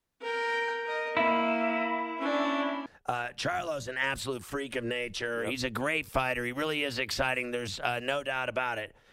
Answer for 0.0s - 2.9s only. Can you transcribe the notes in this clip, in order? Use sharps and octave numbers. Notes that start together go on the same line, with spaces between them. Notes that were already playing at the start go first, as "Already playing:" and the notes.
A#4 G5
A#4 D#5
A#3 E4
C#4 D4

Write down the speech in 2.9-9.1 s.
Uh, Charlo's an absolute freak of nature. Yep. He's a great fighter. He really is exciting. There's no doubt about it.